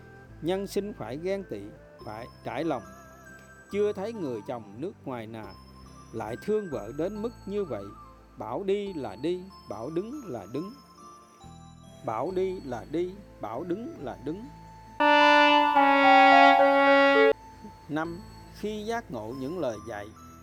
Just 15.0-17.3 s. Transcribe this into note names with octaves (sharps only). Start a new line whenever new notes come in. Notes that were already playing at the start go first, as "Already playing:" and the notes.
Already playing: D4 A#5
B5
A5
C#4 G#5
G5
F5
C#4 C#5
C#5
A4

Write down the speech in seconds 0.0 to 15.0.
Nhân sinh phải ghen tị, phải trải lòng. Chưa thấy người chồng nước ngoài nào lại thương vợ đến mức như vậy, bảo đi là đi, bảo đứng là đứng. Bảo đi là đi, bảo đứng là đứng.